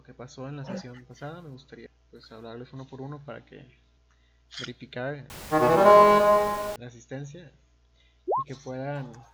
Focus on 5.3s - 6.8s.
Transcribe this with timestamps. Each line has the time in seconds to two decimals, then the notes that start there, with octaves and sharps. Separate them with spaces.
5.52 D#3
5.60 B2
5.68 E3
5.76 G3
5.84 G#3